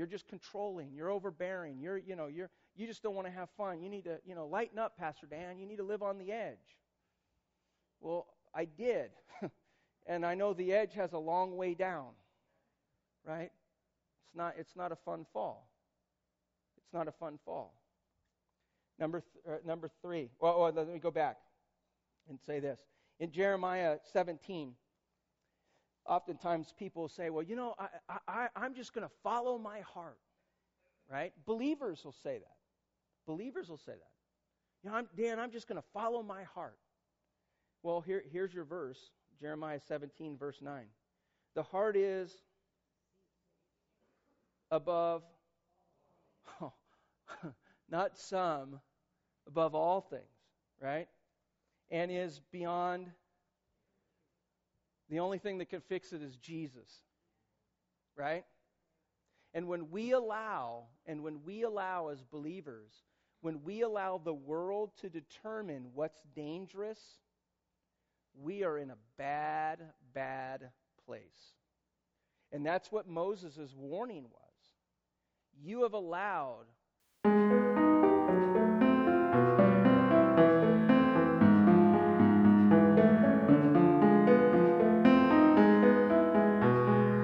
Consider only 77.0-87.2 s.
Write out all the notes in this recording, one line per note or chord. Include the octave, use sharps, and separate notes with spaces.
G#3
B3
D#4
G4
F#3
A3
C4
F4
B2
G3
C4
E4
E3
A3
C4
E3
G#2
F3
G#3
G#2
G#2
E3
A3
C#4
D3
F3
G#3
B3
F3
A3
C4
D#4
G#3
B3
E4
G#3
B2
G#3